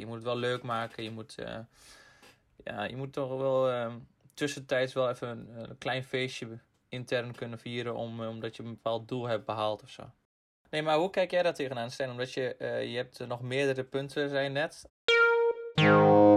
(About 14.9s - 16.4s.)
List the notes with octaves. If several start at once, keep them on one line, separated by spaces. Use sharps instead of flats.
A#4
G#2 D#3